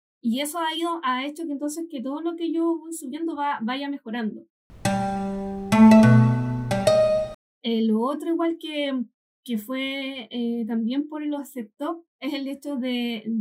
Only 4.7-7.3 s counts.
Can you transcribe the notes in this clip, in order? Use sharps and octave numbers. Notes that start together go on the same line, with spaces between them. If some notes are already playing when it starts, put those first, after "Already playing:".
G3
A3
E5
B2
G3
D#5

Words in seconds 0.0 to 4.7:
Y eso ha ido, ha hecho que entonces que todo lo que yo voy subiendo va, vaya mejorando.